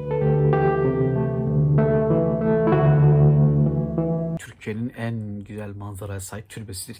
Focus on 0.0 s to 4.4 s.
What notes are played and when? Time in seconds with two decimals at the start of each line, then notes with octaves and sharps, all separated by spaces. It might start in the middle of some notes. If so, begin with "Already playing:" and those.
Already playing: D2 B4
0.11 A4
0.21 D2 G4
0.53 E3 G4
0.85 C3
1.16 A3
1.47 D2
1.78 A3
2.10 E3
2.41 A3
2.67 E4
2.72 D2 F#4
3.03 D2
3.34 A3
3.66 E3
3.98 E3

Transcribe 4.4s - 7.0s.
Türkiye'nin en güzel manzaraya sahip türbesidir